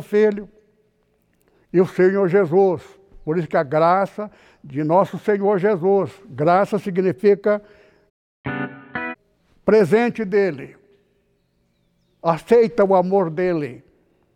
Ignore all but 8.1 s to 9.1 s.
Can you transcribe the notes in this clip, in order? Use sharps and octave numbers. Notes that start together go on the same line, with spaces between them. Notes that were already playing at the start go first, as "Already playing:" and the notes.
C#3 G3 B3 D4
B3 E4 B4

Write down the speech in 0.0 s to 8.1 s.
Filho e o Senhor Jesus. Por isso que a graça de nosso Senhor Jesus, graça significa